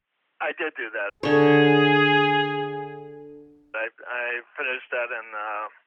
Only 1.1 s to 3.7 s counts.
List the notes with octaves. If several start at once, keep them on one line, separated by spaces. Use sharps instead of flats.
D3 G#4 C#5